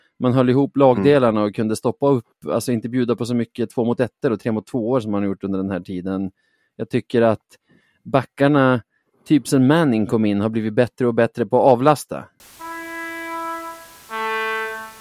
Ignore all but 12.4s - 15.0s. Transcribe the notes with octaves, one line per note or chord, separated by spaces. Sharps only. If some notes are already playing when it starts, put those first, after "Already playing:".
E4
A3